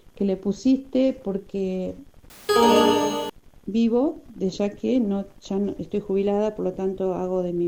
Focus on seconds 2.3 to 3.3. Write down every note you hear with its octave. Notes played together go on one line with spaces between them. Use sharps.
G#4
A#3
D4
G#3
D4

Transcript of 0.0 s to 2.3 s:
que le pusiste porque